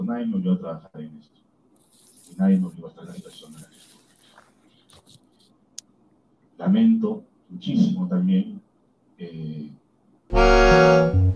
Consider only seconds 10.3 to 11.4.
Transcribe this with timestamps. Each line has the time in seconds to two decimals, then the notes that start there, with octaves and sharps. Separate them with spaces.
10.32 D1 F#3 A#3 C#4
10.71 E3
11.13 F#2